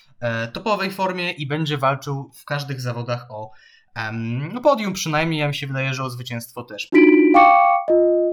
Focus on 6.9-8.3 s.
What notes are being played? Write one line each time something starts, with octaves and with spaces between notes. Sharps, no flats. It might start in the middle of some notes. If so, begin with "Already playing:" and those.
D4 D#4 F4 F#4 B6 D7
F5 G5 C#6 D6 C#7
F4 D#5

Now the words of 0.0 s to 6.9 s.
e, topowej formie i będzie walczył w każdych zawodach o no podium przynajmniej, ja mi się wydaje, że o zwycięstwo też.